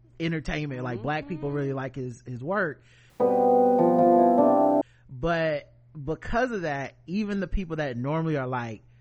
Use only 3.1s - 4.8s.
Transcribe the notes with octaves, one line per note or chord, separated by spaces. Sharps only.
B2 G3 B3 C4 B4
F3 F4
F3 F4
E4
C3 G3 C4 D4